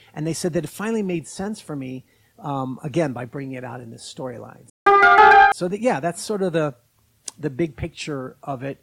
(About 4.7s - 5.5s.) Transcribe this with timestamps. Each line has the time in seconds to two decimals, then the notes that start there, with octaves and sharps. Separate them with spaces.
4.86 G4
5.02 F5
5.18 G#4
5.31 G5